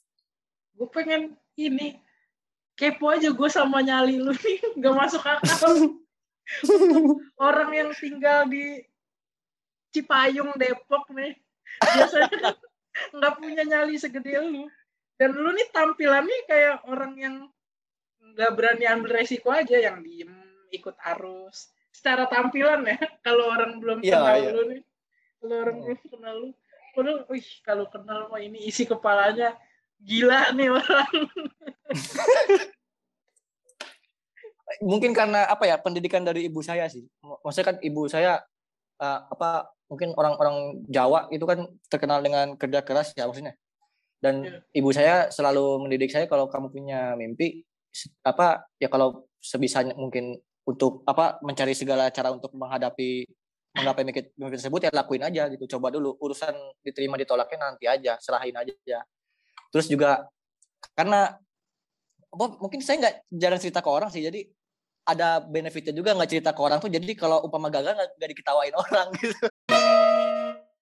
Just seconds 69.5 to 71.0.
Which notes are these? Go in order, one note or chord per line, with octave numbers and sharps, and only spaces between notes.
A#3 D#5 E5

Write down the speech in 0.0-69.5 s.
Gue pengen ini kepo aja gue sama nyali lu nih nggak masuk akal. orang yang tinggal di Cipayung Depok nih biasanya kan nggak punya nyali segede lu dan lu nih tampilannya kayak orang yang nggak berani ambil resiko aja yang diem ikut arus secara tampilan ya kalau orang belum ya, kenal ya. lu nih. Kalau orang belum kenal lu Padahal, wih kalau kenal mah ini isi kepalanya gila nih orang. Mungkin karena apa ya pendidikan dari ibu saya sih. Maksudnya kan ibu saya uh, apa mungkin orang-orang Jawa itu kan terkenal dengan kerja keras ya maksudnya. Dan yeah. ibu saya selalu mendidik saya kalau kamu punya mimpi apa ya kalau sebisanya mungkin untuk apa mencari segala cara untuk menghadapi menggapai mimpi, tersebut ya lakuin aja gitu. Coba dulu urusan diterima ditolaknya nanti aja serahin aja. Ya terus juga karena apa mungkin saya nggak jarang cerita ke orang sih jadi ada benefitnya juga nggak cerita ke orang tuh jadi kalau umpama gagal nggak diketawain orang gitu.